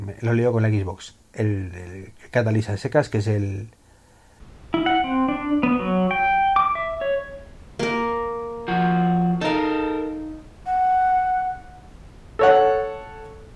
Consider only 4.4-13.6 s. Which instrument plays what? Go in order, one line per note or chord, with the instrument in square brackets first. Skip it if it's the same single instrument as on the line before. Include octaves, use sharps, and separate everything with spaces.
[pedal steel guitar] E4
F#5
C4
D4
B3
F#3
G5
D6
E5
C#5
[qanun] A#3 A#4
[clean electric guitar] F3 F#4
[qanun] D#4 F5 [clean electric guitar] A4 A#4
[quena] F#5
[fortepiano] A4 C#5 F#5